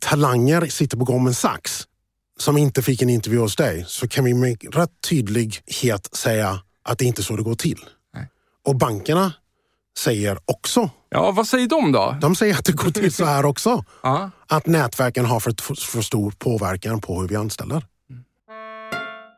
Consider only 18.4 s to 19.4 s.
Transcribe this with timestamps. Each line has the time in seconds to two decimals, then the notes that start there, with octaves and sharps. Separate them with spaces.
18.49 A3
18.92 F5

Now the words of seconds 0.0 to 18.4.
talanger sitter på Goldman Sachs som inte fick en intervju hos dig så kan vi med rätt tydlighet säga att det inte är så det går till. Och bankerna säger också, Ja, vad säger de då? de säger att det går till så här också. Att nätverken har för, för stor påverkan på hur vi anställer.